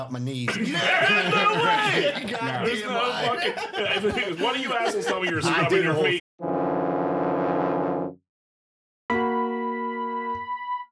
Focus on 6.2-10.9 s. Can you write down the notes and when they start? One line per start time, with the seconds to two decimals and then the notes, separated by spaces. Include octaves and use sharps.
6.42 F#2 D3 E3 F3
9.10 A#3 F#4 B5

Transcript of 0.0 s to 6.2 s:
up my knees. There's no way. Goddamn There's no lie. fucking. One of you assholes tell me you're I scrubbing do the your whole feet.